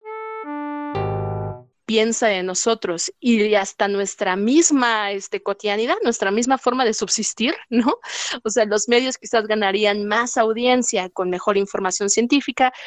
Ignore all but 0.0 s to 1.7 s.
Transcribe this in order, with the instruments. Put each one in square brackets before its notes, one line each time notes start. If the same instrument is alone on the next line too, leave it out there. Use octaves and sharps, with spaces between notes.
[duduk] A4
D4
[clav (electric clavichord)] G#1 G4 [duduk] B2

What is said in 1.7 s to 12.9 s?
piensa de nosotros y hasta nuestra misma este, cotidianidad, nuestra misma forma de subsistir, ¿no? O sea, los medios quizás ganarían más audiencia con mejor información científica,